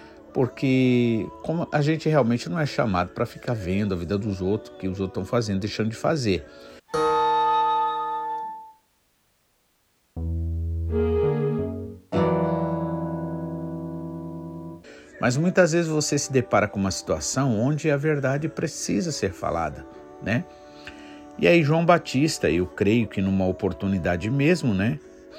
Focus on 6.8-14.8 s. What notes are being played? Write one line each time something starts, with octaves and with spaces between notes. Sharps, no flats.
D#3 A5 D#6
E2
A#3 G#4
D3
F#2
F2 E3 F#3 A#4 D5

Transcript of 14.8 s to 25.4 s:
Mas muitas vezes você se depara com uma situação onde a verdade precisa ser falada, né? E aí João Batista, eu creio que numa oportunidade mesmo, né?